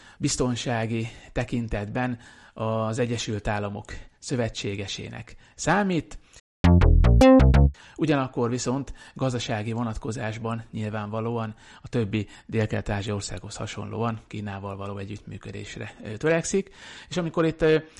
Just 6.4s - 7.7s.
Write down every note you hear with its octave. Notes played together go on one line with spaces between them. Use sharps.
F2
E1
A#1
C4
C2
C#2